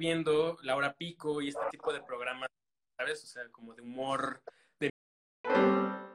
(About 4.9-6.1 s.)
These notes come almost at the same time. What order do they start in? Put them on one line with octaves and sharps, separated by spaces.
B4 A4 C4 C#4 G3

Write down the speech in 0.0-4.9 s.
viendo Laura Pico y este tipo de programas, ¿sabes? O sea, como de humor de